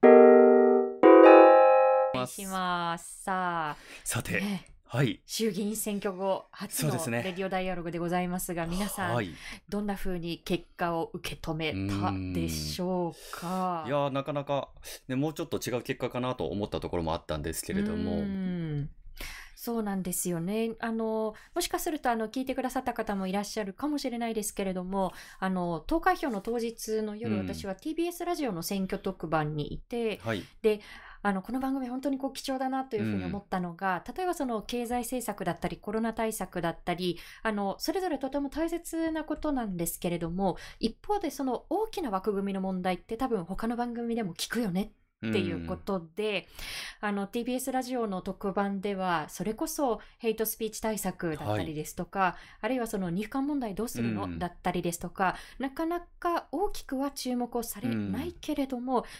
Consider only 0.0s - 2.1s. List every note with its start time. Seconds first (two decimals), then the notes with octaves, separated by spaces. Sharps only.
0.03 B3 G4 A4 A#4 D#5
1.03 E4 F#4 G#4 B4 C5 F#5
1.23 C5 D#5 G5 G#5 E6 A6